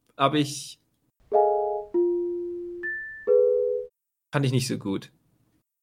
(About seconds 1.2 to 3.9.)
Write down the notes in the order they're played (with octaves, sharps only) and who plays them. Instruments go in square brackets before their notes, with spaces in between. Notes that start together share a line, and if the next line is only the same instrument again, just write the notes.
[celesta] G#4 A4 D#5 F5 G#5
F4
A6
G#4 A4 B4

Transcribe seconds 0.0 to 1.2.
habe ich